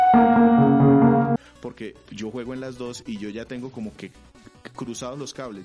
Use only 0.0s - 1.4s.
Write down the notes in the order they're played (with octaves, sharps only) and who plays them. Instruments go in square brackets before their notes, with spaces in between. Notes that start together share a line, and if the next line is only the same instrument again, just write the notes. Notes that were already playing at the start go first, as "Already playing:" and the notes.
Already playing: [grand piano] F#5
A#3
A#3
C#3
C#3
A#3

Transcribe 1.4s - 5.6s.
porque yo juego en las dos y yo ya tengo como que cruzados los cables.